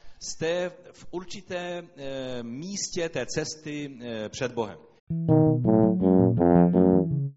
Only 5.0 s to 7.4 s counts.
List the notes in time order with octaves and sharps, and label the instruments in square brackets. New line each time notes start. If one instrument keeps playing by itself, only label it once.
[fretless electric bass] E3
[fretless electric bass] B2 [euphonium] D#3
[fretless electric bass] B2
[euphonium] A2 [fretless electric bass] F#3
[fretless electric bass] F#3
[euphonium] F#2 [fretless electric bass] G#3
[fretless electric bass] A#2
[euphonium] F2 [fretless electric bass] F3
[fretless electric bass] F3
[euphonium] F#2 [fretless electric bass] A3
[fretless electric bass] E3
C#3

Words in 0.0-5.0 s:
jste v určité e, místě té cesty e, před Bohem.